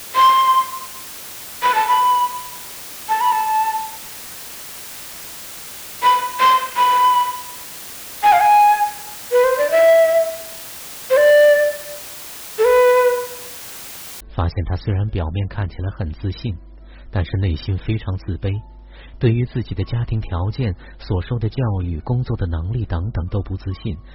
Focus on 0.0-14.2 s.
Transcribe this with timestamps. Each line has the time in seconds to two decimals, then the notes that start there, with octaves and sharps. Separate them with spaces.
0.16 C6
1.63 B5
1.75 A5
1.87 B5
3.09 A5
3.21 B5
3.32 A5
6.03 B5
6.40 C6
6.77 B5
8.23 G#5
8.32 F5
8.41 G#5
9.32 B4
9.44 C5
9.58 D5
9.71 E5
11.10 C5
11.17 D5
12.59 A4
12.65 B4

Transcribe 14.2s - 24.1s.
发现他虽然表面看起来很自信，但是内心非常自卑，对于自己的家庭条件、所受的教育、工作的能力等等都不自信，